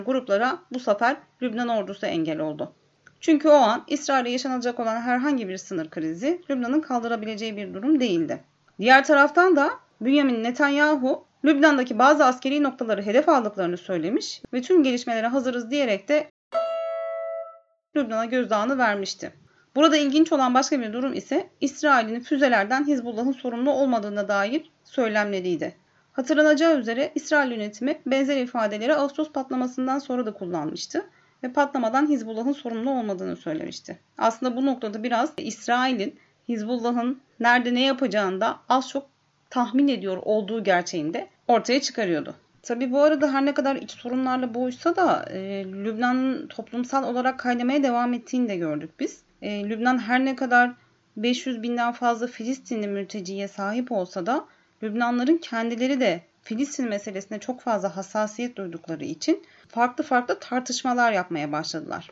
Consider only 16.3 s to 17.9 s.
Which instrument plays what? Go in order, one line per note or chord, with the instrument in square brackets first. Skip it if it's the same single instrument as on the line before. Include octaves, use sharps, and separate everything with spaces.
[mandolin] C#5 E5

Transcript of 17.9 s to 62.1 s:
Lübnan'a gözdağını vermişti. Burada ilginç olan başka bir durum ise İsrail'in füzelerden Hizbullah'ın sorumlu olmadığına dair söylemleriydi. Hatırlanacağı üzere İsrail yönetimi benzer ifadeleri Ağustos patlamasından sonra da kullanmıştı ve patlamadan Hizbullah'ın sorumlu olmadığını söylemişti. Aslında bu noktada biraz İsrail'in Hizbullah'ın nerede ne yapacağını da az çok tahmin ediyor olduğu gerçeğinde ortaya çıkarıyordu. Tabi bu arada her ne kadar iç sorunlarla boğuşsa da e, Lübnan'ın toplumsal olarak kaynamaya devam ettiğini de gördük biz. E, Lübnan her ne kadar 500 binden fazla Filistinli mülteciye sahip olsa da Lübnanların kendileri de Filistin meselesine çok fazla hassasiyet duydukları için farklı farklı tartışmalar yapmaya başladılar.